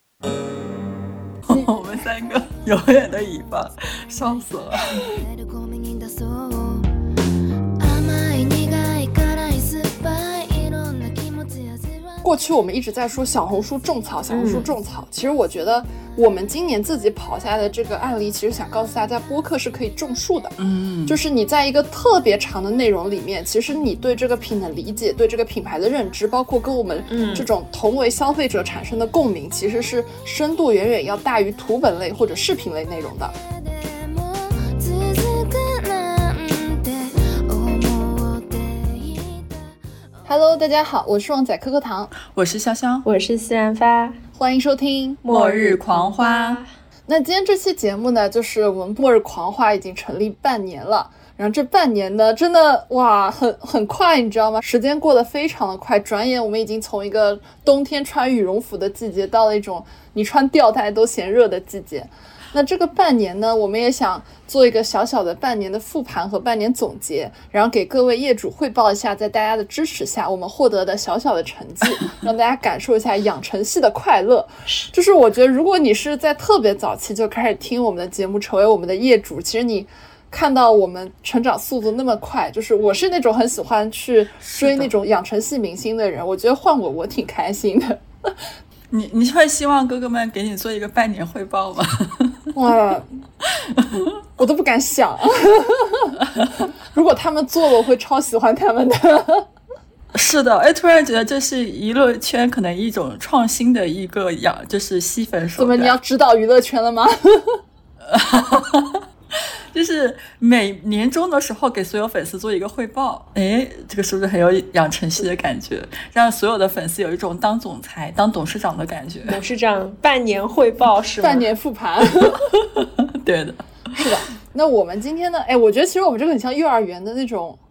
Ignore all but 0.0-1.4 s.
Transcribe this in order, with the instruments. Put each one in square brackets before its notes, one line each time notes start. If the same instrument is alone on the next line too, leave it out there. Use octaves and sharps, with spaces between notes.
[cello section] G2 [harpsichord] A#2 C#3